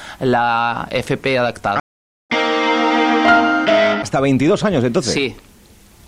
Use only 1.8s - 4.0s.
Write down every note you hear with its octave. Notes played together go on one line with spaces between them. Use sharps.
A#3 C4 D#4
F5 F6
G#3 D#4 E5